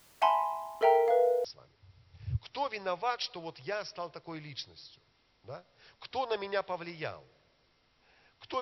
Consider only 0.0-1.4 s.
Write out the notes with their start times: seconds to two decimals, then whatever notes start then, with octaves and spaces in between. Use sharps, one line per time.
0.22 E5 F#5 G#5 A5 B5 C6
0.81 A4 A#4 E5 G5 A#5
1.08 B4 F5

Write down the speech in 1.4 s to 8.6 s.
с вами. Кто виноват, что вот я стал такой личностью? Да? Кто на меня повлиял? Кто